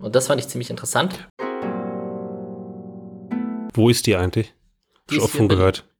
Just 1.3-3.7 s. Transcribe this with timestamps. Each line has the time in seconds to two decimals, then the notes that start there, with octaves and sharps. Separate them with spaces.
1.39 C4 E4 F#4 G#4 A#4 C5
1.62 G2 A#2 F#3
3.31 A3 B3 E4